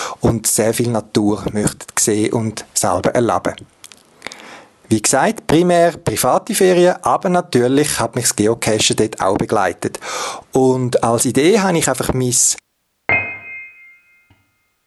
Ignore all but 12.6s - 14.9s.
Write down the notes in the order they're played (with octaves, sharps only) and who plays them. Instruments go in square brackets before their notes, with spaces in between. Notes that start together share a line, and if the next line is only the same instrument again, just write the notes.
[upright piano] C7 D#7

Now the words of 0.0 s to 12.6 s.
und sehr viel Natur möchten sehen und selber erleben. Wie gesagt, primär private Ferien, aber natürlich hat mich das Geocachen dort auch begleitet. Und als Idee habe ich einfach mein